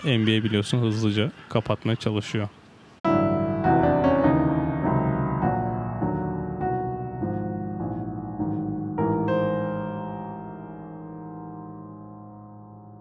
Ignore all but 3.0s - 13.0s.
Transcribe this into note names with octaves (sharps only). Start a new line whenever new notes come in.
A1 G2 D3 F#3 E4
F1 E2 C3 E3 F#4
D4
C#4
D#2 C#3 E3 D#4
C#2 C3 D#3 F#3
A#1 A#2 F#3 F#4
D#2 D3 F#3
C2 B2 F#3 F#4
G#1 G#2 F3
A#1 G#2 E3
A1 G#2 D#3 F#3
A1 G#2 E3 A#4
C5